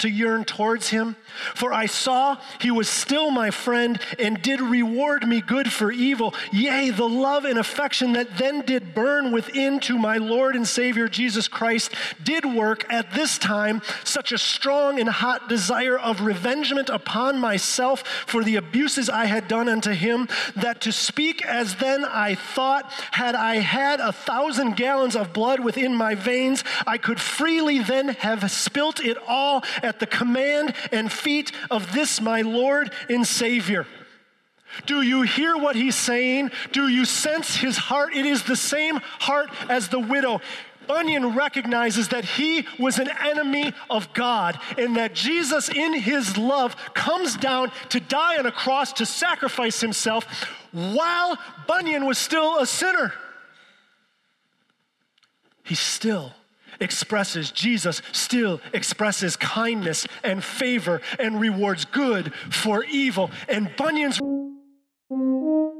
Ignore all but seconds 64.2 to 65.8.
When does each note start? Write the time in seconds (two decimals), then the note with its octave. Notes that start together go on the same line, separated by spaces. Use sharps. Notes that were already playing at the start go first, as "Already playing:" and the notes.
Already playing: C#4
65.11 C4
65.42 D#4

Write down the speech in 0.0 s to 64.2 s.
to yearn towards him. For I saw he was still my friend, and did reward me good for evil. Yea, the love and affection that then did burn within to my Lord and Savior Jesus Christ did work at this time such a strong and hot desire of revengement upon myself myself for the abuses I had done unto him, that to speak as then I thought, had I had a thousand gallons of blood within my veins, I could freely then have spilt it all at the command and feet of this my Lord and Savior. Do you hear what he's saying? Do you sense his heart? It is the same heart as the widow. Bunyan recognizes that he was an enemy of God and that Jesus, in his love, comes down to die on a cross to sacrifice himself while Bunyan was still a sinner. He still expresses, Jesus still expresses kindness and favor and rewards good for evil. And Bunyan's